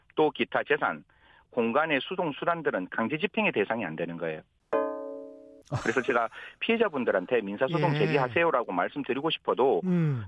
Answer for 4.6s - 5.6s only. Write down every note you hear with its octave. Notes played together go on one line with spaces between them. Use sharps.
C#4 D#4 F#4 A4 C#5 D#5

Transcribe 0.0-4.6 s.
또 기타 재산 공간의 수동 수단들은 강제 집행의 대상이 안 되는 거예요.